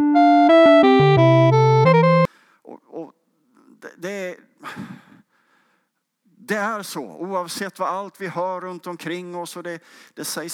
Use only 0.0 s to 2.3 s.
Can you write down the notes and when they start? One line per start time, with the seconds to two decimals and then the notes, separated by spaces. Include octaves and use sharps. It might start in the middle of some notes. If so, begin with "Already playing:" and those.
Already playing: D4
0.15 F5
0.49 E4 E5
0.66 D4
0.83 C4 G4
1.00 D3
1.17 C3 E4
1.51 A4
1.85 E3 C5
1.93 A#4
2.03 C5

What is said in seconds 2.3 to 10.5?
Och, och det, det är det är så, oavsett vad allt vi hör runt omkring oss och det, det sägs